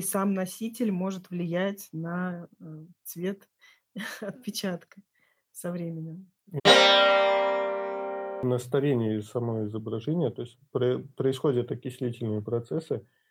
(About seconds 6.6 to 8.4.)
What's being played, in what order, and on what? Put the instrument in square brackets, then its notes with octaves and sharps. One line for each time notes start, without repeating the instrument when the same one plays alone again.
[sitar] G3 A#3 C4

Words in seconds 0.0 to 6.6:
сам носитель может влиять на цвет отпечатка со временем и